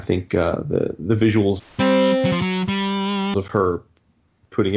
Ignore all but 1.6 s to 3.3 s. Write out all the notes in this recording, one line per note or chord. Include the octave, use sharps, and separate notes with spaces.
G3 C4
F#3
F3
F#3
G3